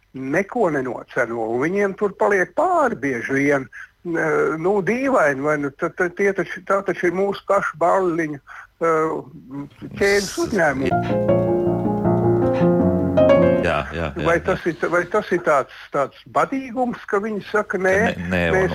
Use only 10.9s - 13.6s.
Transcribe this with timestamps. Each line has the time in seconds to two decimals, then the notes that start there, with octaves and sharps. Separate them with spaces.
10.91 A#1 F5
11.09 G#3 C5
11.28 A#1 C#5
11.47 A#2
11.66 A#1
11.85 G#3
12.05 A#1
12.23 A#2
12.42 C4
12.60 F3
12.80 F#2
12.99 C#3
13.17 C4 D#5
13.29 C#5
13.37 F3
13.42 C5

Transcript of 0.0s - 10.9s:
neko nenoceno, un viņiem tur paliek pāri bieži vien. E, Nu, dīvaini, vai nu, tad tie taču, tā taču ir mūsu pašu bāliņu ķēdes uzņēmumi.